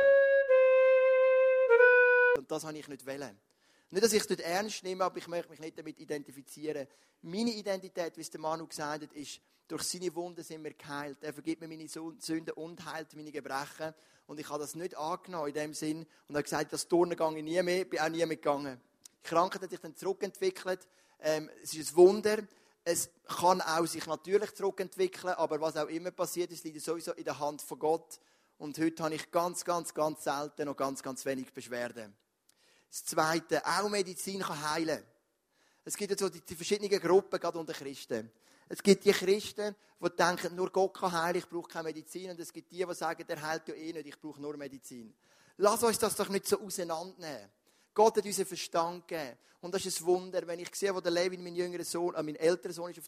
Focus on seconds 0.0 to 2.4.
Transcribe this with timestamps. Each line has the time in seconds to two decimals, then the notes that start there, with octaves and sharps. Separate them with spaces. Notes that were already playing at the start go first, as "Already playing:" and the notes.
Already playing: C#5
0.48 C5
1.68 A#4
1.78 B4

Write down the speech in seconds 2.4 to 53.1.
Und das habe ich nicht wollen. Nicht, dass ich es nicht ernst nehme, aber ich möchte mich nicht damit identifizieren. Meine Identität, wie es der Manu gesagt hat, ist, durch seine Wunden sind wir geheilt. Er vergibt mir meine Sünden und heilt meine Gebrechen. Und ich habe das nicht angenommen in dem Sinn. Und er hat gesagt, das Turnen gehe ich nie mehr, bin auch nie mehr gegangen. Die Krankheit hat sich dann zurückentwickelt. Ähm, es ist ein Wunder. Es kann auch sich natürlich zurückentwickeln, aber was auch immer passiert, es liegt sowieso in der Hand von Gott. Und heute habe ich ganz, ganz, ganz selten noch ganz, ganz wenig Beschwerden. Das Zweite, auch Medizin kann heilen. Es gibt so die, die verschiedenen Gruppen, gerade unter Christen. Es gibt die Christen, die denken, nur Gott kann heilen, ich brauche keine Medizin. Und es gibt die, die sagen, der heilt ja eh nicht, ich brauche nur Medizin. Lass uns das doch nicht so auseinandernehmen. Gott hat uns einen Verstand gegeben. Und das ist ein Wunder. Wenn ich sehe, wo der Levin, mein jüngerer Sohn, äh, mein älterer Sohn ist auf